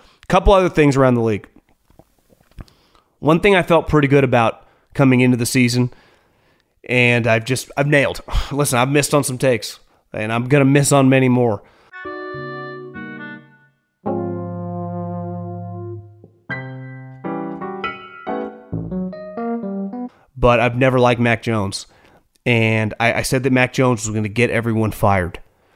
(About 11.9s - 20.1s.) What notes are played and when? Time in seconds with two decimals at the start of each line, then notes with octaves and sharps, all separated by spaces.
11.93 F#4 A6
12.05 D#4 F#4 D5
12.34 C#3 B3
12.95 G3 A#3 D#4 F#4
13.19 D4
14.06 G#2 F3 G#3 C4 C#4 F4
16.49 C3 G6 B6
17.24 E3 G3 C#4
17.61 G3 F#4
17.84 E6 F6 B6 C#7 D#7 F#7
18.27 A3 B3 C#4 E4 G4 F#5
18.72 A1
18.91 F#3
19.13 D#5
19.37 A#3
19.63 G3
19.93 B3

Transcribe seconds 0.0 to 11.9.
A couple other things around the league. One thing I felt pretty good about coming into the season, and I've just I've nailed. Listen, I've missed on some takes, and I'm gonna miss on many more,